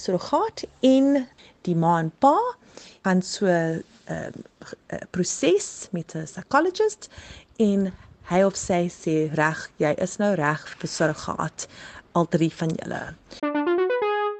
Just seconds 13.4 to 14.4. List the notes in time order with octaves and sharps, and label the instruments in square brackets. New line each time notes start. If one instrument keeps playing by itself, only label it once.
[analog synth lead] D4
D4
F4
F#4
B4
G#4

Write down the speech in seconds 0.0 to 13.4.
surrogaat en die ma en pa gaan so 'n uh, uh, uh, proses met 'n psychologist en hy of sy sê reg jy is nou reg vir surrogaat al drie van julle.